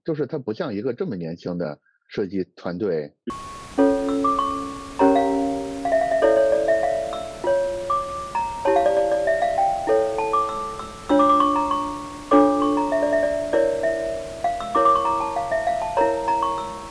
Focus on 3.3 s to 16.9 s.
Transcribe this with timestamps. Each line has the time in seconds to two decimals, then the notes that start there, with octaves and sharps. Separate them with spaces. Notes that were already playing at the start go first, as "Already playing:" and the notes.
Already playing: C#6
3.78 C#4 F4 A4 C#5
4.09 E6
4.24 D6
4.39 C#6
4.99 C#4 G4 A#4 C#5 A#5
5.16 F5
5.85 F5
5.92 E5
6.01 F5
6.11 E5
6.22 E4 A4 C#5 D5
6.37 C#5
6.52 D5
6.68 E5
6.83 F5
7.13 E6
7.44 F4 C#5
7.90 D6
8.35 A#5
8.65 E4 G4 C#5 A5
8.76 F5
8.86 D5
8.97 D5
9.11 D5
9.27 E5
9.42 F5
9.58 G5
9.87 E4 A4 C#5
10.18 A5
10.33 D6
10.49 E6
10.79 E6
11.09 D4 F4 C#5 E6
11.19 D6
11.29 D6
11.40 C#6
11.56 A#5
11.71 C#6
12.31 D4 F4 A4 C#5 D6
12.62 C#6
12.77 A#5
12.92 E5
13.03 D5
13.12 E5
13.23 D5
13.53 E4 A#4 C#5 D5
13.83 E5
14.44 F5
14.60 E6
14.75 E4 A#4 C#5 D6
14.85 D6
14.95 C#6
15.05 A#5
15.20 A5
15.36 F5
15.51 E5
15.67 F5
15.82 A5
15.97 E4 A#4 C#5 A#5
16.28 A#5
16.42 C#6
16.58 E6